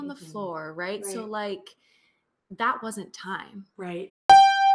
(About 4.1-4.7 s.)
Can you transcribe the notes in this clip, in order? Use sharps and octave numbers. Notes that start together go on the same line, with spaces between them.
G5